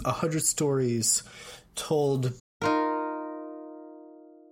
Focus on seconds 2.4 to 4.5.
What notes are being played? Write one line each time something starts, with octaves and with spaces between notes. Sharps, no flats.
D#4 F4 A#4